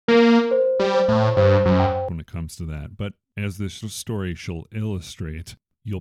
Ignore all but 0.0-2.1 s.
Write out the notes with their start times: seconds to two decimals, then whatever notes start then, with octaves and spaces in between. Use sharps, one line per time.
0.08 A#3 A#4
0.51 C5
0.80 G3
0.94 C5
1.09 A2
1.37 G2 C5
1.65 F#2
1.79 G5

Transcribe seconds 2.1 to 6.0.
when it comes to that. But as this story shall illustrate, you'll